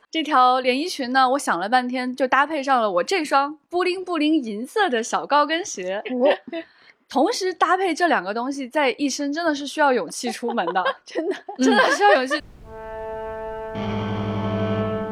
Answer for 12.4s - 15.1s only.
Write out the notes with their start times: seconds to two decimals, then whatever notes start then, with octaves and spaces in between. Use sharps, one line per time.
12.63 A3
13.75 G#2 G3
14.36 A3